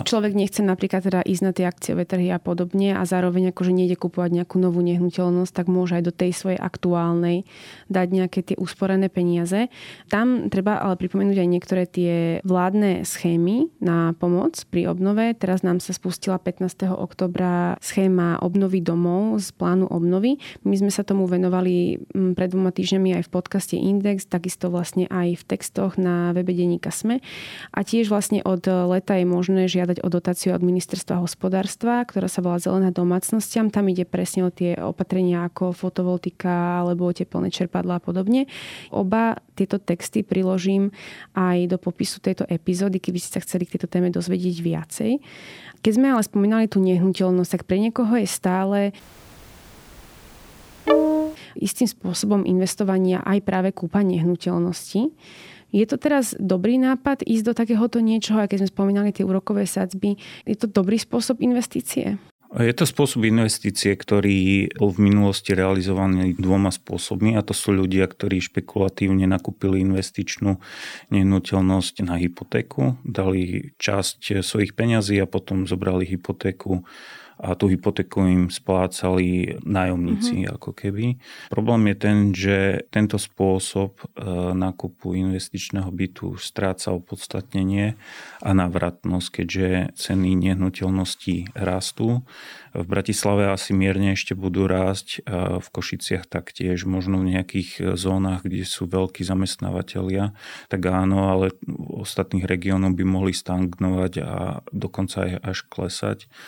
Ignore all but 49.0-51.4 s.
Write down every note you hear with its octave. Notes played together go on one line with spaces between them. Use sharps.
D#4 A4 D5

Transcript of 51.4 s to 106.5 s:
istým spôsobom investovania aj práve kúpa nehnuteľnosti. Je to teraz dobrý nápad ísť do takéhoto niečoho, keď sme spomínali tie úrokové sadzby, je to dobrý spôsob investície? Je to spôsob investície, ktorý bol v minulosti realizovaný dvoma spôsobmi a to sú ľudia, ktorí špekulatívne nakúpili investičnú nehnuteľnosť na hypotéku, dali časť svojich peňazí a potom zobrali hypotéku a tú hypotéku im splácali nájomníci mm-hmm. ako keby. Problém je ten, že tento spôsob e, nákupu investičného bytu stráca opodstatnenie a návratnosť, keďže ceny nehnuteľností rastú. V Bratislave asi mierne ešte budú rásť, v Košiciach taktiež, možno v nejakých zónach, kde sú veľkí zamestnávateľia, tak áno, ale v ostatných regiónoch by mohli stagnovať a dokonca aj až klesať.